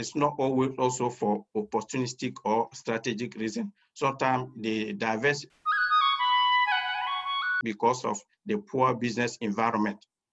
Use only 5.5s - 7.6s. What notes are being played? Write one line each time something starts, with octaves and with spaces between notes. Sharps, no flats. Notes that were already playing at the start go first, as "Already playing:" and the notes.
D#6
G#6
F#6
D#6
C#6
B5
G#5
F#5
F#5
G#5
B5
C#6
C#6
F#6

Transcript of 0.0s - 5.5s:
it's not always also for opportunistic or strategic reason. Sometimes they divest